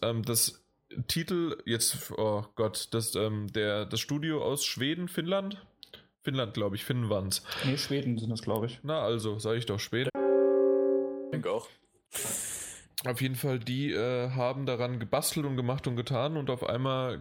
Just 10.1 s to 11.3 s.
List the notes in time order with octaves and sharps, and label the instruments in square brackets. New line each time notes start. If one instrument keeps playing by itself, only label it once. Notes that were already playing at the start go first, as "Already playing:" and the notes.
[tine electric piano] C#4 G4 C5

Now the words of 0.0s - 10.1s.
Ähm, das Titel, jetzt, oh Gott, das, ähm, der, das Studio aus Schweden, Finnland? Finnland, glaube ich, Finnen waren es. Nee, Schweden sind das, glaube ich. Na, also, sage ich doch Schweden.